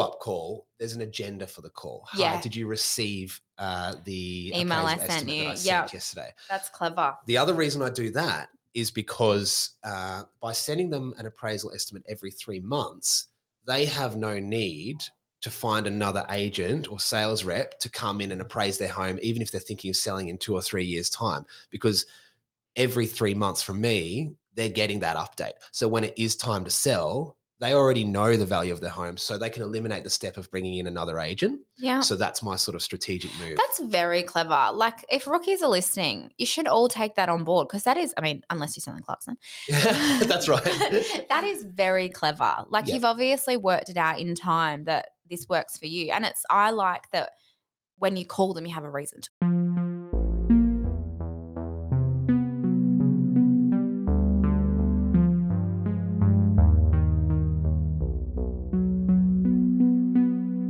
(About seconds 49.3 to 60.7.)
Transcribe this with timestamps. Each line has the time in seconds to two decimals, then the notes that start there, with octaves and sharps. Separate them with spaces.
49.42 F3
49.77 F3
50.13 A1
50.50 A#3
50.84 E2
51.20 E2
51.56 E2
51.92 C3
52.29 B3
52.64 F#3
53.00 C#3
53.36 B3
53.72 G3
54.07 D2
54.43 D3
54.79 D2
55.14 F3
55.50 G2
55.86 G#3
56.21 G2
56.58 D#2
56.93 D#3
57.30 D#3
57.65 D#2
58.01 B1
58.36 B1
58.73 F#3
59.09 F#3
59.45 B3
59.80 B3
60.15 B3